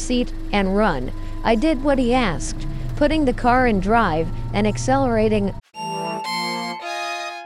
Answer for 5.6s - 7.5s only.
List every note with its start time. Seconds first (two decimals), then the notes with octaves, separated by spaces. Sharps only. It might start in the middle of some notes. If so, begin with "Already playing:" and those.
5.76 E3 G3 A3 A5 F7
6.25 F3 A#3 C6 C#7
6.82 F4 D#5 G#5 D#6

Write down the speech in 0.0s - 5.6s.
seat and run, I did what he asked, putting the car in drive and accelerating